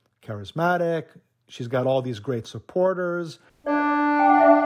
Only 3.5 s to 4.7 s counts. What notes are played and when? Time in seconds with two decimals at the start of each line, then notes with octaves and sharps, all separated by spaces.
3.66 D4 D5
4.19 G5
4.30 F#5
4.40 E5